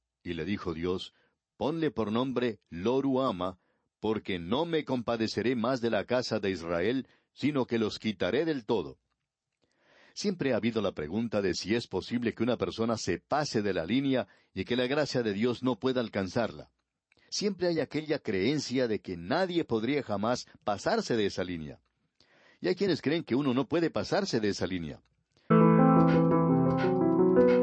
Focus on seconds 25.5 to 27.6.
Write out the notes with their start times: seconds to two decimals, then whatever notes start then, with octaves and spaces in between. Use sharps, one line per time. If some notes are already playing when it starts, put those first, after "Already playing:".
Already playing: E3 A3
25.61 E3
25.79 C4
25.96 E3
26.14 E3
26.31 E3
26.49 C3
26.66 C4
26.83 F#3
27.01 E4
27.19 F#3
27.36 B3